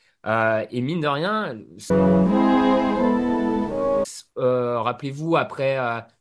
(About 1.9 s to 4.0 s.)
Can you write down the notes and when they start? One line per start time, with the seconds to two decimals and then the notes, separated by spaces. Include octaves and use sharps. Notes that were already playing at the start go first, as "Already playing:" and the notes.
Already playing: F#2 C#3 E3
2.28 G#3 C4 E4 G#4 C5
2.99 G#3 B3 E4 A4
3.70 C3 D#3 G#3 C#4